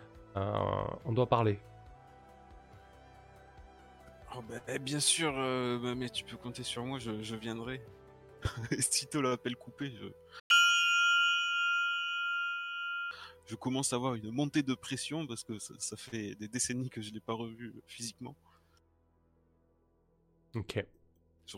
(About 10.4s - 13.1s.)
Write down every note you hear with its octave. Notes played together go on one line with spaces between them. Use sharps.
F6 D#7 F7 F#7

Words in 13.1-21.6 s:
je commence à avoir une montée de pression parce que ça, ça fait des décennies que je l'ai pas revu physiquement. Ok. Je,